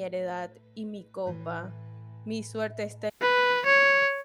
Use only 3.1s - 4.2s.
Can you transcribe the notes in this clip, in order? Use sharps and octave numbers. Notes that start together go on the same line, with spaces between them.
B4
C#5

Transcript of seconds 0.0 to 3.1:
heredad y mi copa. Mi suerte está